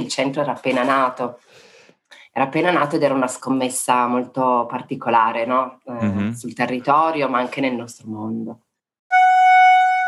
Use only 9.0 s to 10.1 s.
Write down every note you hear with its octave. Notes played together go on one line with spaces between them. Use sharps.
F#5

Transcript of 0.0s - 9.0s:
Il centro era appena nato, era appena nato ed era una scommessa molto particolare no? eh, mm-hmm. sul territorio, ma anche nel nostro mondo.